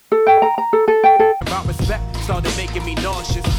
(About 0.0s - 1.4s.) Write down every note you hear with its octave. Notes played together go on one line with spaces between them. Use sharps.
A4
G5
A#5
A#5
A4
A4
G5
A4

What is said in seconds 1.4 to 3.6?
about respect started making me nauseous.